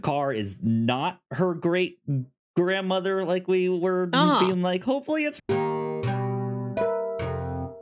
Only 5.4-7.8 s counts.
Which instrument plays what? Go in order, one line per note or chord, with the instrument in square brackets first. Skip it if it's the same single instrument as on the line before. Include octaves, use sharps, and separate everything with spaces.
[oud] D#3 A#3 [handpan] G4
[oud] B2 G3
[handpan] A#4 E5 [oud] B4
[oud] F2 C3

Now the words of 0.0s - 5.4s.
car is not her great grandmother, like we were Uh-huh. being like. Hopefully, it's